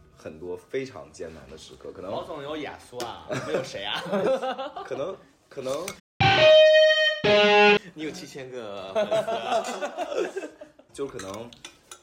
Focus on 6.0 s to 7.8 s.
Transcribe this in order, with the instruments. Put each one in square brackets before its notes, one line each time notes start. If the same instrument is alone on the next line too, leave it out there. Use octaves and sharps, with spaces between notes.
[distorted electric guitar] F#4 G5
D#5
G#4 D#5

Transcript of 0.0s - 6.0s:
很多非常艰难的时刻，可能宝总有雅苏啊，没有谁啊？可能可能